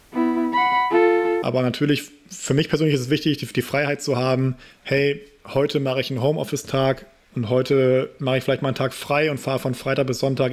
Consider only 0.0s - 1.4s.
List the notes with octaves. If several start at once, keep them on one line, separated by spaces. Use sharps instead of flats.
B3 E4
F#5 B5
F4 A4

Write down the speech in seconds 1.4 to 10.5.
aber natürlich für mich persönlich ist es wichtig, die, die Freiheit zu haben, hey, heute mache ich einen Homeoffice-Tag, und heute mache ich vielleicht mal einen Tag frei und fahre von Freitag bis Sonntag